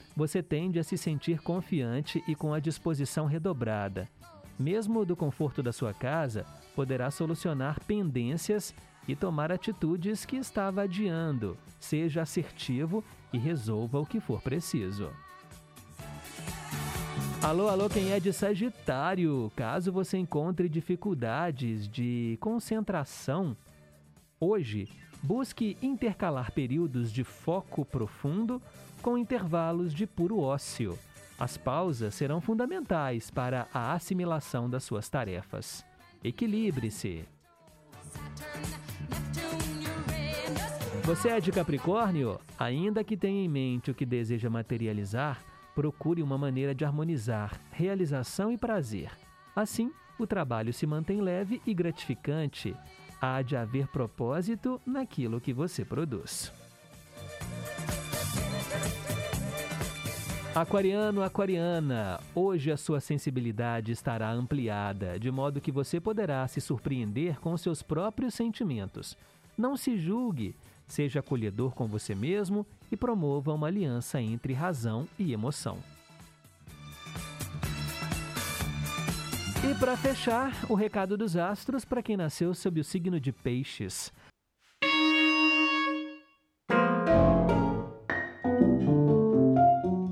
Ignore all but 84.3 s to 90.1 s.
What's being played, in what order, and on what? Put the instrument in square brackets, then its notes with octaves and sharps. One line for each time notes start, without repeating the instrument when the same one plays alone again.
[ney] D#4 [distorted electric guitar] C#5
[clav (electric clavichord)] F3 A#3 [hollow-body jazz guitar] G#3 B3
[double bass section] F1 G2 C#3 [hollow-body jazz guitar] E4 [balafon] C5 E5
[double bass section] A2 [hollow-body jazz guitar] C#4 G#4 A#4
[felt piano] A#6
B3
C2
D3
A3
C3
F5
F#3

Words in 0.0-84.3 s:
Você tende a se sentir confiante e com a disposição redobrada. Mesmo do conforto da sua casa, poderá solucionar pendências e tomar atitudes que estava adiando. Seja assertivo e resolva o que for preciso. Alô, alô, quem é de Sagitário? Caso você encontre dificuldades de concentração, hoje busque intercalar períodos de foco profundo com intervalos de puro ócio. As pausas serão fundamentais para a assimilação das suas tarefas. Equilibre-se. Você é de Capricórnio? Ainda que tenha em mente o que deseja materializar, procure uma maneira de harmonizar realização e prazer. Assim, o trabalho se mantém leve e gratificante. Há de haver propósito naquilo que você produz. Aquariano, aquariana, hoje a sua sensibilidade estará ampliada, de modo que você poderá se surpreender com seus próprios sentimentos. Não se julgue, seja acolhedor com você mesmo e promova uma aliança entre razão e emoção. E para fechar, o recado dos astros para quem nasceu sob o signo de Peixes.